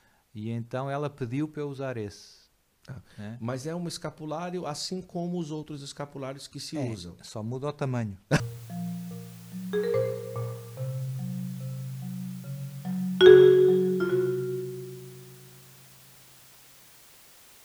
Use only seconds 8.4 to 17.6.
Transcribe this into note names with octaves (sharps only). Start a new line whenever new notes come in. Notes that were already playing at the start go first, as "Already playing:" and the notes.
Already playing: A#2
F3
A#2
F#3
G#4
A#4
A#2 C5
A#2
C3
F#3
C3
F#3
C#3
F#3
F#4
C#3 G#4
F#3
F4
C3 F#4